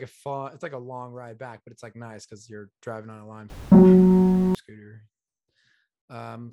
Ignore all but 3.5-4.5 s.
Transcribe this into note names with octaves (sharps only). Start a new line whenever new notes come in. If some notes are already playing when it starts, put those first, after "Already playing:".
F#3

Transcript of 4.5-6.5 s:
scooter. Um,